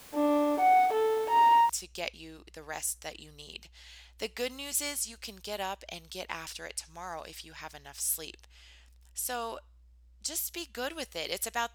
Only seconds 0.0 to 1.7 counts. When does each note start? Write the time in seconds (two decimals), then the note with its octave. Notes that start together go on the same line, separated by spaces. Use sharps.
0.15 D4
0.61 F#5
0.94 A4
1.30 A#5